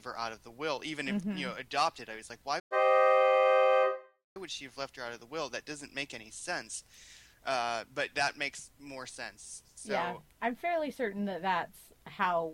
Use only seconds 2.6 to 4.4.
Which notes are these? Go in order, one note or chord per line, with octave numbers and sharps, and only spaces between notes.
G4 C5 D#5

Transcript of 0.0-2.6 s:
her out of the will? Even if, Mhm. you know, adopted, I was like why